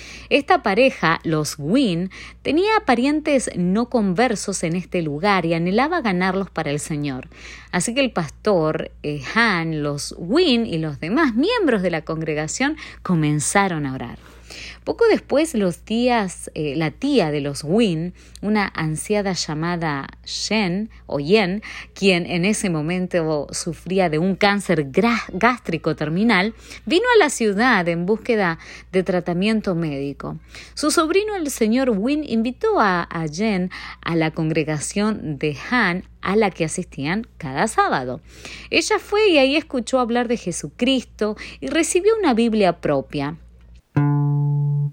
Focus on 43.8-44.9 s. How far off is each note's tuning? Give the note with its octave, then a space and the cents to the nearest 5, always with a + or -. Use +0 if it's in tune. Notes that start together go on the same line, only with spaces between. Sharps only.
D3 -30